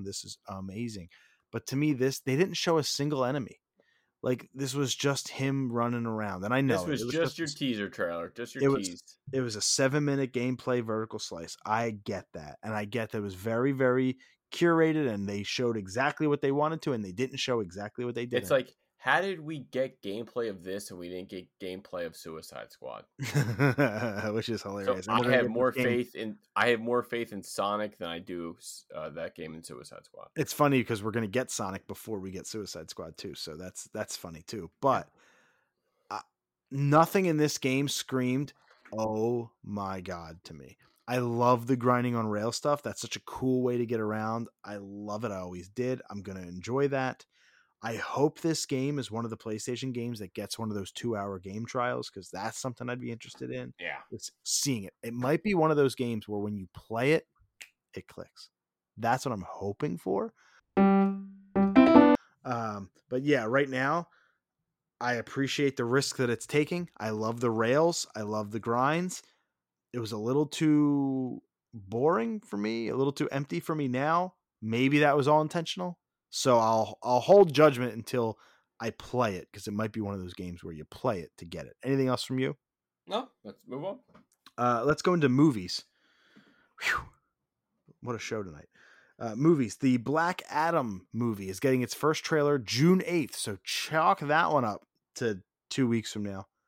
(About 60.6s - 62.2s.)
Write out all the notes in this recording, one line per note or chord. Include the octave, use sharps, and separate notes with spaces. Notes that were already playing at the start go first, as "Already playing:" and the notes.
G3
G3
C4 E4
E4
B3 D4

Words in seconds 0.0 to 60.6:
This is amazing. But to me, this they didn't show a single enemy. Like this was just him running around. And I know this it was, it just your teaser trailer, just your It was- it was a seven minute gameplay vertical slice. I get that. And I get that it was very, very curated and they showed exactly what they wanted to and they didn't show exactly what they did. It's like, how did we get gameplay of this and we didn't get gameplay of Suicide Squad? which is So hilarious. I have more faith in I have more faith in Sonic than I do uh, that game in Suicide Squad. It's funny because we're going to get Sonic before we get Suicide Squad too, so that's that's funny too. But uh, nothing in this game screamed, "Oh my god!" to me. I love the grinding on rail stuff. That's such a cool way to get around. I love it. I always did. I'm going to enjoy that. I hope this game is one of the PlayStation games that gets one of those two hour game trials because that's something I'd be interested in. Yeah, It's seeing it. It might be one of those games where when you play it, it clicks. That's what I'm hoping for.